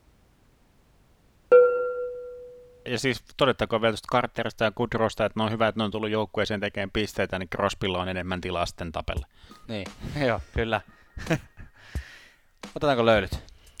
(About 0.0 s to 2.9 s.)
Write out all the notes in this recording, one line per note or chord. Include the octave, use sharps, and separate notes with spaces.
B4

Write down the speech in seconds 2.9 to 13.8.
Ja siis todettakoon vielä tuosta Carterista ja Kudrosta, että ne on hyvä, että ne on tullut joukkueeseen tekemään pisteitä, niin Crosbylla on enemmän tilaa sitten tapelle. Niin, joo, kyllä. Otetaanko löylyt?